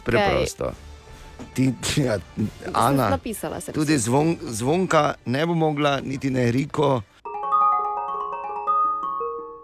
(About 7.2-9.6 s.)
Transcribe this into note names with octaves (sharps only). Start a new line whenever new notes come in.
G#4 A#5
G#5
C#5 C#6
D#6
C#5 G#5
F#5
G#4
G#5
C#5 A#5
C#6
G#4
C6
C#5 A#5
G#5
G#4
A#5
C#5 D#6
D#4
D#4 C#6
A#4
D#4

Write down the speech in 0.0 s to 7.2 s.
preprosto. Ti, ja, Ana, Napisala tudi zvon, zvonka ne bo mogla, niti ne Riko,